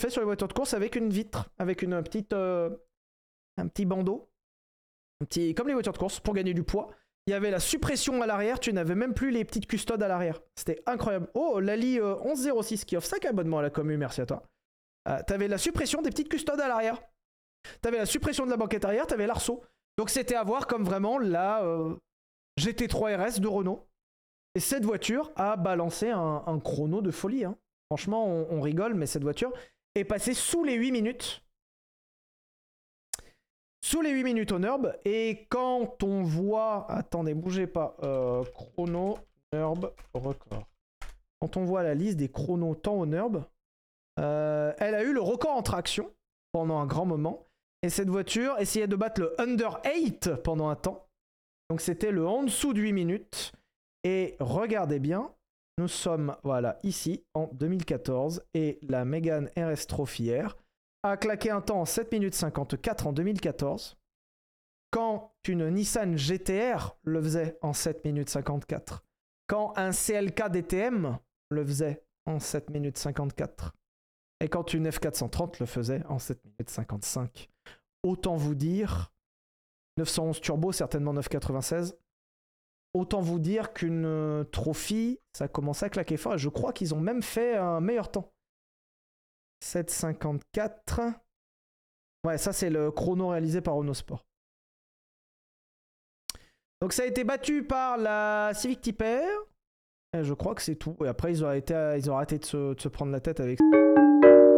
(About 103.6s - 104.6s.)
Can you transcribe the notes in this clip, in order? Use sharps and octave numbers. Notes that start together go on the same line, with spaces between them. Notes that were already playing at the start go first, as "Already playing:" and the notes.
Already playing: D#4
G#4 C#5
D4
F#4 A#4 D5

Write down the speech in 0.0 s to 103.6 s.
fais sur les voitures de course avec une vitre, avec une petite, un petit bandeau comme les voitures de course, pour gagner du poids. Il y avait la suppression à l'arrière, tu n'avais même plus les petites custodes à l'arrière. C'était incroyable. Oh, Lali euh, 1106 qui offre 5 abonnements à la commune, merci à toi. Euh, t'avais la suppression des petites custodes à l'arrière. T'avais la suppression de la banquette arrière, t'avais l'arceau. Donc c'était à voir comme vraiment la euh, GT3 RS de Renault. Et cette voiture a balancé un, un chrono de folie. hein. Franchement, on, on rigole, mais cette voiture est passée sous les 8 minutes sous les 8 minutes au NURB. Et quand on voit. Attendez, bougez pas. Euh, chrono, NURB, record. Quand on voit la liste des chronos temps au NURB, euh, elle a eu le record en traction pendant un grand moment. Et cette voiture essayait de battre le under 8 pendant un temps. Donc c'était le en dessous de 8 minutes. Et regardez bien, nous sommes voilà ici en 2014 et la Mégane RS Trophy a claqué un temps en 7 minutes 54 en 2014, quand une Nissan GTR le faisait en 7 minutes 54, quand un CLK DTM le faisait en 7 minutes 54, et quand une F430 le faisait en 7 minutes 55. Autant vous dire, 911 Turbo, certainement 996, autant vous dire qu'une Trophy, ça commençait à claquer fort, et je crois qu'ils ont même fait un meilleur temps. 7,54. Ouais, ça c'est le chrono réalisé par Renault. Donc ça a été battu par la Civic Type R. Et je crois que c'est tout. Et après, ils ont, été, arrêté de se, prendre la tête avec